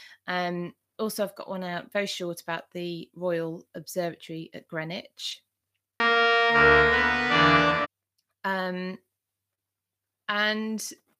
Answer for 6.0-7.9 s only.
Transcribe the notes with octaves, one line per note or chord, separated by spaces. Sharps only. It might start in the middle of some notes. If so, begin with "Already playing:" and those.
Already playing: A#3 A#4
D2 D3 A#3 A#4
B3 B4
E2 D3 A#3 D4 D5